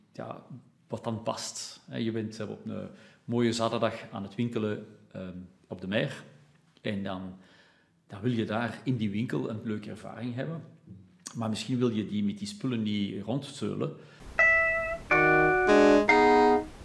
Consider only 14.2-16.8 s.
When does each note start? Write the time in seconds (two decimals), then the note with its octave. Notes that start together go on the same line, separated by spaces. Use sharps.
14.39 E5
15.11 D#3 F#4 D5
15.68 G#3 D4
16.09 B3 D#4 G#4 F5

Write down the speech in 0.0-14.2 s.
ja, wat dan past. Je bent op een mooie zaterdag aan het winkelen um, op de mer en dan, dan wil je daar in die winkel een leuke ervaring hebben. Maar misschien wil je die met die spullen niet rondzeulen